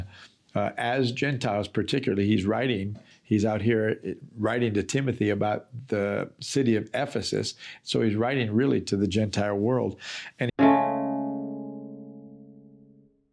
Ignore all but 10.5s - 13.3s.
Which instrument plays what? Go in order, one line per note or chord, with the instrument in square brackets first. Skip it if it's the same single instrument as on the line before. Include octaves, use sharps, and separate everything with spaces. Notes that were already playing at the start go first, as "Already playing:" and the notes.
[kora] C#3 G#3 A3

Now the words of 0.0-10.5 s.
uh, as Gentiles, particularly, he's writing. He's out here writing to Timothy about the city of Ephesus. So he's writing really to the Gentile world. And